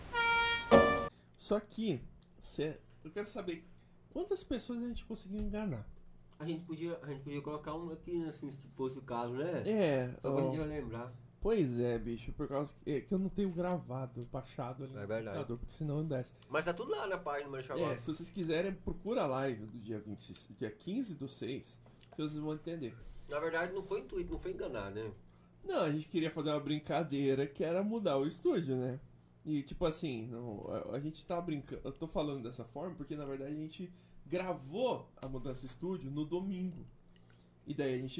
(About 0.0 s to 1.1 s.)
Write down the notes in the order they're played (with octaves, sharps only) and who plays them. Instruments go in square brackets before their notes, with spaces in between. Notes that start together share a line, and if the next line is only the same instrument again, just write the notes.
[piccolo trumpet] A#4
[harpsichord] F#2 F#3 A#3 [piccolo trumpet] D5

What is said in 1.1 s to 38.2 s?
Só que, cê, eu quero saber quantas pessoas a gente conseguiu enganar. A gente podia, a gente podia colocar um aqui, assim, se fosse o caso, né? É, Só pra ó, gente lembrar. pois é, bicho, por causa que, é que eu não tenho gravado, baixado ali É no verdade. computador, porque senão não desce. Mas tá tudo lá na página do Marechal É, se vocês quiserem, procura a live do dia 20, dia 15 do 6, que vocês vão entender. Na verdade não foi intuito, não foi enganar, né? Não, a gente queria fazer uma brincadeira que era mudar o estúdio, né? E tipo assim, não, a, a gente tá brincando. Eu tô falando dessa forma porque na verdade a gente gravou a mudança de estúdio no domingo. E daí a gente